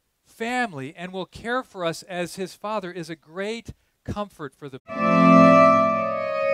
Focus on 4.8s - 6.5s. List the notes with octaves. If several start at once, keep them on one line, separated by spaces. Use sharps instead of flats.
A2 F3 A3 C4 D5 E5
C#5 D#5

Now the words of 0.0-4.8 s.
family and will care for us as his Father is a great comfort for the